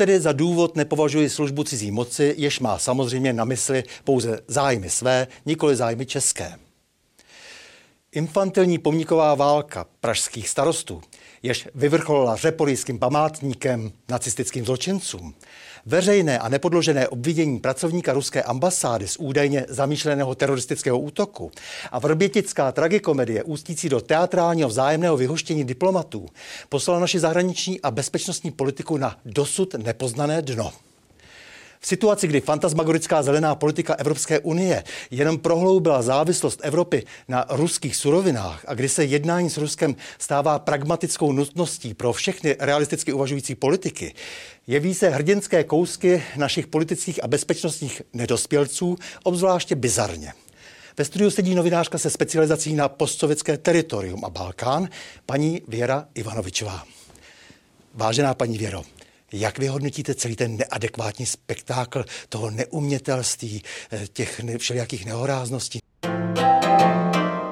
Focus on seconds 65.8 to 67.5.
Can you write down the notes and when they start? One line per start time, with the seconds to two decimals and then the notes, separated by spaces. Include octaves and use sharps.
66.03 A2 F3
66.36 B3 C4 E4 G#5 A#5
66.62 F3 G3 E4 D#5 E5
66.79 F3 F#3 A3
67.13 A#3 D#4 C5 D5 E5